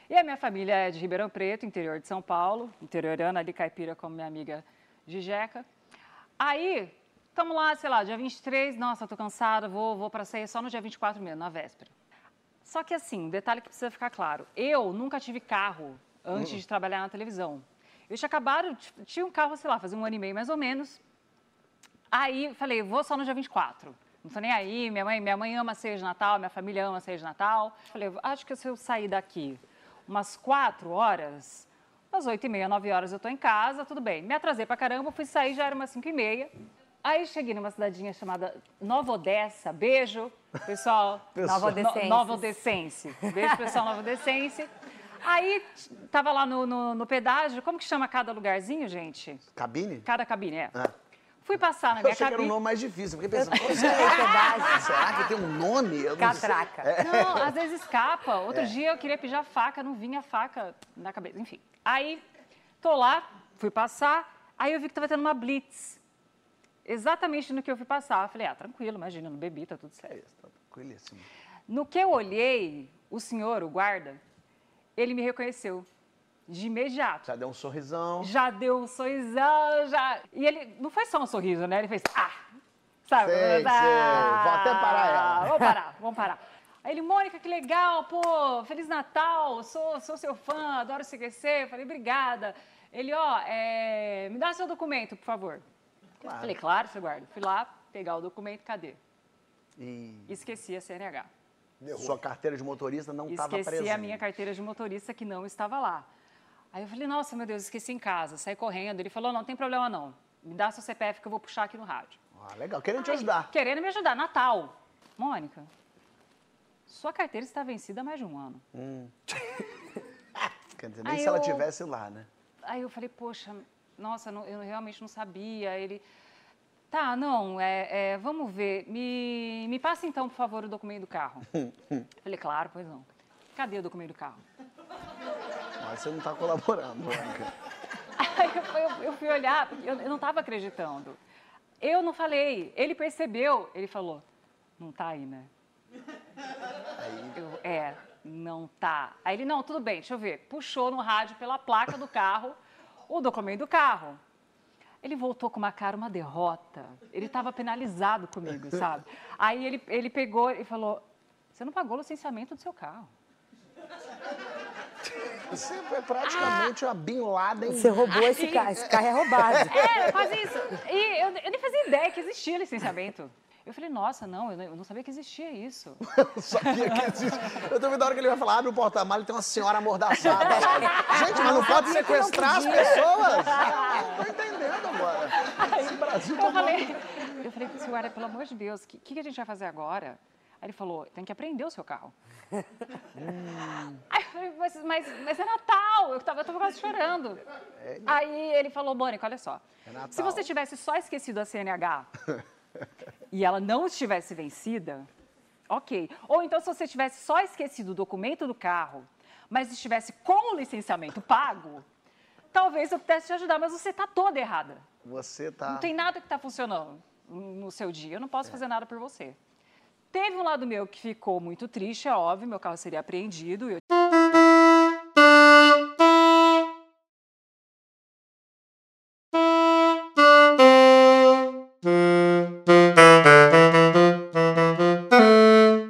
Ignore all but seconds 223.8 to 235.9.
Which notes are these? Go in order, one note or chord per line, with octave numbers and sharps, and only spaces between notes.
F4
E4
E4
D4
E4
E4
D4
C4
F3
F3
E3
D3
E3
E3
F3
E3
E3
F3
B3
A3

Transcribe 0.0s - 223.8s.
E a minha família é de Ribeirão Preto, interior de São Paulo, interiorana ali, caipira, como minha amiga Gijeca. Aí, estamos lá, sei lá, dia 23, nossa, tô cansada, vou, vou para ceia só no dia 24 mesmo, na véspera. Só que assim, um detalhe que precisa ficar claro, eu nunca tive carro antes de trabalhar na televisão. Eu tinha acabado, tinha um carro, sei lá, fazia um ano e meio mais ou menos, Aí falei, vou só no dia 24. Não tô nem aí, minha mãe, minha mãe ama ceia de Natal, minha família ama ceia de Natal. Falei, acho que se eu sair daqui umas 4 horas, às 8 e meia, 9 horas eu tô em casa, tudo bem. Me atrasei pra caramba, fui sair, já era umas 5 e meia. Aí cheguei numa cidadinha chamada Nova Odessa, beijo, pessoal. Pessoal. Nova Odessense. No- Nova Odessense. Beijo, pessoal Nova Odessense. Aí tava lá no, no, no pedágio, como que chama cada lugarzinho, gente? Cabine? Cada cabine, é. Ah. Fui passar na Eu minha achei que era um nome mais difícil. Fiquei pensando, será, pedágio. será que tem um nome? Eu não sei. Catraca. Não, às vezes escapa. É. Outro dia eu queria pedir a faca, não vinha a faca na cabeça. Enfim. Aí, tô lá, fui passar, aí eu vi que tava tendo uma blitz. Exatamente no que eu fui passar. Eu falei, ah, tranquilo, imagina, não bebi, tá tudo certo. Tá tranquilíssimo. No que eu olhei, o senhor, o guarda, ele me reconheceu. De imediato. Já deu um sorrisão. Já deu um sorrisão, já. E ele não foi só um sorriso, né? Ele fez, ah! Sabe? Sei, sei. Vou até parar ela. Vamos parar, vamos parar. Aí ele, Mônica, que legal, pô, Feliz Natal, sou, sou seu fã, adoro CQC. Eu falei, obrigada. Ele, ó, é, me dá seu documento, por favor. Claro. Falei, claro, seu guarda. Fui lá pegar o documento, cadê? E Esqueci a CNH. sua carteira de motorista não estava Esqueci presente. a minha carteira de motorista que não estava lá. Aí eu falei, nossa, meu Deus, esqueci em casa. Saí correndo. Ele falou, não, tem problema não. Me dá seu CPF que eu vou puxar aqui no rádio. Ah, legal. Querendo te ajudar. Querendo me ajudar. Natal. Mônica, sua carteira está vencida há mais de um ano. Quer dizer, nem Aí se ela eu- tivesse lá, né? Aí eu falei, poxa, nossa, não- eu realmente não sabia. Ele, tá, não, é, é, vamos ver. Me, me passa então, por favor, o documento do carro. falei, claro, pois não. Cadê o documento do carro? Mas você não está colaborando, Mônica. Aí eu, fui- eu- fui olhar, porque eu, eu não estava acreditando. Eu não falei, ele percebeu, ele falou, não tá aí, né? Eu, é, não tá. Aí ele, não, tudo bem, deixa eu ver. Puxou no rádio pela placa do carro o documento do carro. Ele voltou com uma cara, uma derrota. Ele estava penalizado comigo, sabe? Aí ele, ele pegou e falou, você não pagou o licenciamento do seu carro. Você é praticamente uma Bin Laden. Você roubou esse carro. Esse carro é roubado. É, quase isso. E eu, eu nem fazia ideia que existia licenciamento. Eu falei, nossa, não, eu não- eu não sabia que existia isso. Eu sabia que existe. Eu tô vendo a hora que ele vai falar, abre o porta-malha e tem uma senhora amordaçada. Gente, mas não pode que não sequestrar as pessoas? Tô entendendo agora. Esse Brasil tá Eu falei, eu falei, guarda, pelo amor de Deus, o que, que a gente vai fazer agora? Aí ele falou, tem que aprender o seu carro. Aí eu falei, mas, mas, mas é Natal, eu tava, eu tava quase chorando. Aí ele falou, Mônica, olha só, É se você tivesse só esquecido a CNH e ela não estivesse vencida, ok. Ou então se você tivesse só esquecido o documento do carro, mas estivesse com o licenciamento pago, talvez eu pudesse te ajudar, mas você tá toda errada. Você tá. Não tem nada que está funcionando no seu dia. Eu não posso fazer nada por você. Teve um lado meu que ficou muito triste, é óbvio, meu carro seria apreendido, eu